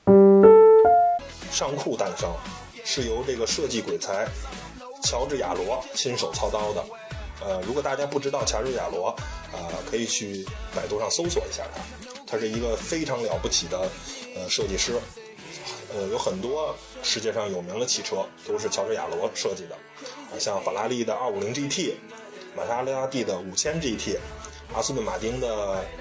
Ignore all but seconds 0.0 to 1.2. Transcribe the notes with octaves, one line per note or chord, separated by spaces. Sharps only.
G3
A4
F5